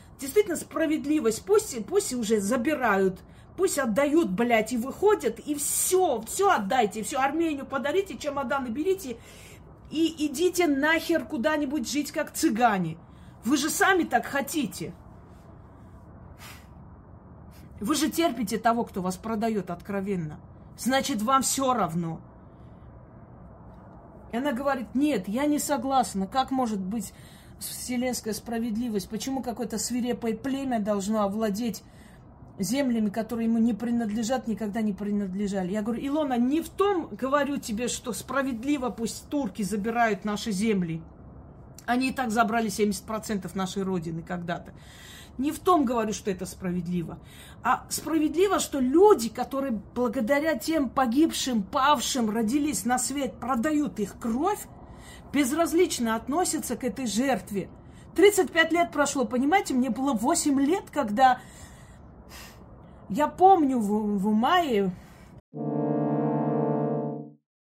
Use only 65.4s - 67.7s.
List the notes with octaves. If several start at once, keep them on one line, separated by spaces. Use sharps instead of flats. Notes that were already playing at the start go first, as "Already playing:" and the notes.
D3 D#3 A3 A#3 C4 D4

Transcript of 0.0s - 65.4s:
действительно справедливость, пусть, пусть уже забирают, пусть отдают, блядь, и выходят, и все, все отдайте, все Армению подарите, чемоданы берите, и идите нахер куда-нибудь жить, как цыгане. Вы же сами так хотите. Вы же терпите того, кто вас продает откровенно. Значит, вам все равно. И она говорит, нет, я не согласна. Как может быть вселенская справедливость? Почему какое-то свирепое племя должно овладеть землями, которые ему не принадлежат, никогда не принадлежали. Я говорю, Илона, не в том говорю тебе, что справедливо пусть турки забирают наши земли. Они и так забрали 70% нашей Родины когда-то. Не в том говорю, что это справедливо, а справедливо, что люди, которые благодаря тем погибшим, павшим, родились на свет, продают их кровь, безразлично относятся к этой жертве. 35 лет прошло, понимаете, мне было 8 лет, когда я помню в, в мае